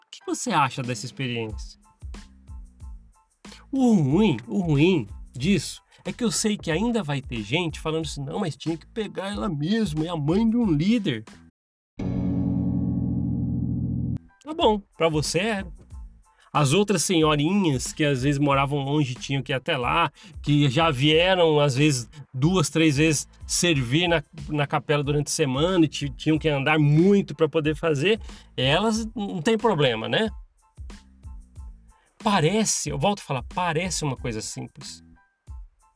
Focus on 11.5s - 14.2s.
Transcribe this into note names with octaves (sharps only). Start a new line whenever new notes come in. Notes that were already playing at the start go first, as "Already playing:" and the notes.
E1 A#1 F#2